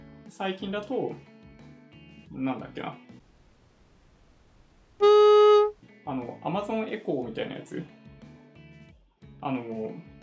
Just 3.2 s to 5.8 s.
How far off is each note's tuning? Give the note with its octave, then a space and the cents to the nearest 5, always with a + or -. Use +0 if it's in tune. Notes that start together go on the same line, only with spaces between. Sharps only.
G#4 +20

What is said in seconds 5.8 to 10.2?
あの、Amazon Echo みたいなやつ、あの、